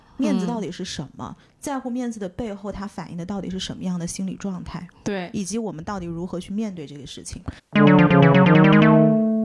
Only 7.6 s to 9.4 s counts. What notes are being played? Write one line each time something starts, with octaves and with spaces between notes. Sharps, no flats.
D3 G#3
F#3
F3
C#3 F3
E3
F#3
D#3 F3
F#3
G3
G#3
A3